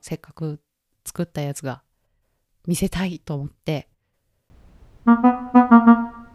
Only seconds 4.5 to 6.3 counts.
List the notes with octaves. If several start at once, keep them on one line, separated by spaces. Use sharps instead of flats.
A#3
B3
B3
A#3
A#3